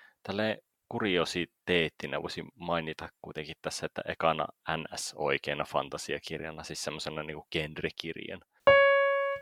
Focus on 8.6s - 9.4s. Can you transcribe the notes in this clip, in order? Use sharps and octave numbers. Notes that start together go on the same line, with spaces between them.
C#5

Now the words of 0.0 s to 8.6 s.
Tälle kuriositeettina voisi mainita kuitenkin tässä, että ekana NS-oikeana fantasiakirjana, siis semmoisena niin genrekirjan,